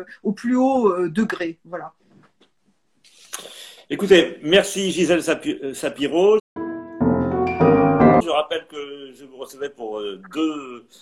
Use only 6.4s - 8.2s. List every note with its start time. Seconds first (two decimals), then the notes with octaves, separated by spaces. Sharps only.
6.56 E4
7.01 F1
7.31 F#4
7.47 D7
7.60 G#1 C#4 A#4 G5 D#6
7.99 A#1 D#2 C5 D#5 B6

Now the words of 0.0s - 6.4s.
au plus haut degré. Voilà. Écoutez, merci Gisèle euh, Sapiro.